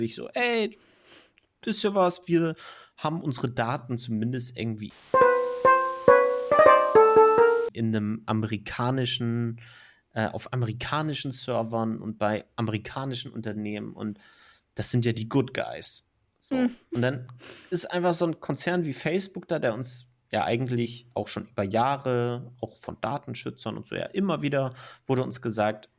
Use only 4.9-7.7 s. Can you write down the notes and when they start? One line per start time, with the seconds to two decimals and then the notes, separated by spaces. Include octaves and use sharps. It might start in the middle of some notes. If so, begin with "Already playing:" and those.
5.14 C5
5.21 B4
5.65 C5
6.08 B4 C#5
6.52 D5
6.59 D#5
6.66 C5 D5
6.95 A4
7.17 A4
7.38 A#4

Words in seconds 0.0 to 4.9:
sich so, ey, wisst ihr was, wir haben unsere Daten zumindest irgendwie